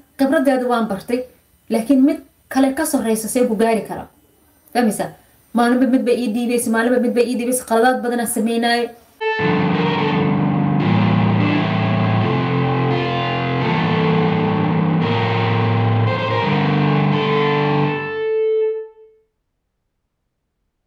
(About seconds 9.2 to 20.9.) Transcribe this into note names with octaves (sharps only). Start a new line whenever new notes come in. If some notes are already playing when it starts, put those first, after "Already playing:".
Already playing: A4
G2 D3 F3
A#4
A#4
A4
A2 E3 G3 A#3 F4
D4
E4
C3 F3 A3
F4
G2 E3 A#3 A4
A2 F3 A3 A#4
C5
C5
A#4
G2 D3 A3
A4